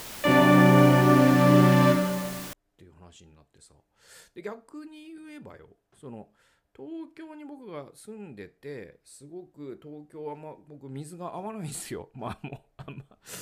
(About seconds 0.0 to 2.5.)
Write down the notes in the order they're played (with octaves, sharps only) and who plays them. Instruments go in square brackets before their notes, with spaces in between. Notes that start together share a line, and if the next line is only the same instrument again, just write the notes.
[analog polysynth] C3 F#3 D4 D5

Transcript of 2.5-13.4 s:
ていう話になってさで逆に言えばよその東京に僕が住んでてすごく東京はま僕水が合わないんですよ。まあもうあんま